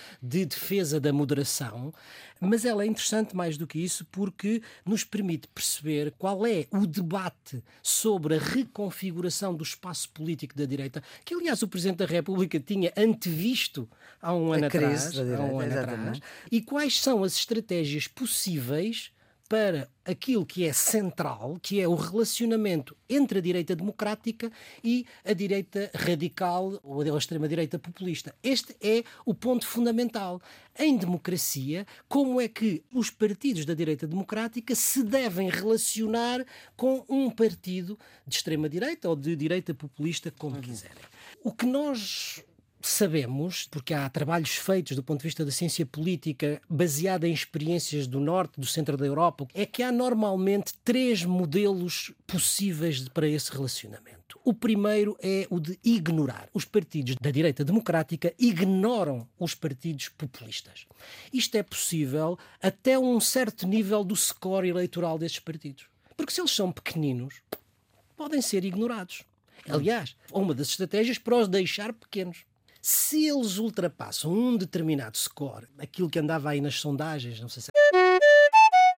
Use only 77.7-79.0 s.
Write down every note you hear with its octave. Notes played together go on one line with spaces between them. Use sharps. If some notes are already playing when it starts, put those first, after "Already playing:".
D5
F#4
D5
A5
F#5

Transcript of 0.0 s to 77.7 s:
de defesa da moderação, mas ela é interessante mais do que isso porque nos permite perceber qual é o debate sobre a reconfiguração do espaço político da direita, que aliás o Presidente da República tinha antevisto há um ano atrás, direita, há um ano atrás, e quais são as estratégias possíveis possíveis para aquilo que é central, que é o relacionamento entre a direita democrática e a direita radical ou a extrema-direita populista. Este é o ponto fundamental. Em democracia, como é que os partidos da direita democrática se devem relacionar com um partido de extrema-direita ou de direita populista, como uhum. quiserem. O que nós sabemos, porque há trabalhos feitos do ponto de vista da ciência política baseada em experiências do norte, do centro da Europa, é que há normalmente três modelos possíveis para esse relacionamento. O primeiro é o de ignorar. Os partidos da direita democrática ignoram os partidos populistas. Isto é possível até um certo nível do score eleitoral desses partidos. Porque se eles são pequeninos, podem ser ignorados. Aliás, uma das estratégias para os deixar pequenos. Se eles ultrapassam um determinado score, aquilo que andava aí nas sondagens, não sei se